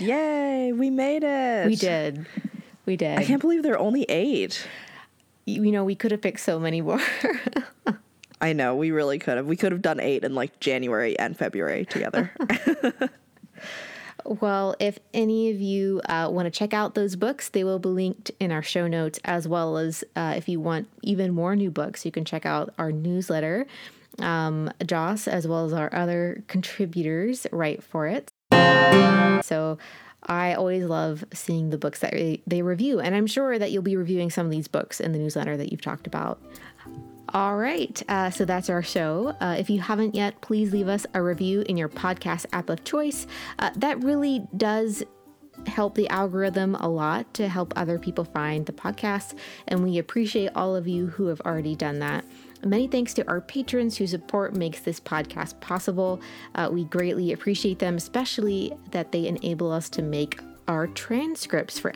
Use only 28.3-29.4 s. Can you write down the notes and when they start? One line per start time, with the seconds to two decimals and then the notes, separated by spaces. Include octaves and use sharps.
28.52 C#3 F3 C4
28.92 G3